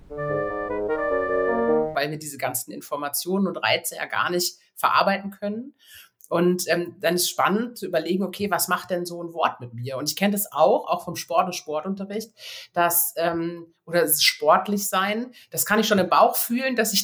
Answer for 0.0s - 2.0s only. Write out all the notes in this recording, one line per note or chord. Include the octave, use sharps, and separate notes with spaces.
D3
D5
G#2
G#2
G#2 B4
D#3 A#4
D5
F#2
F#2
A#3
D#3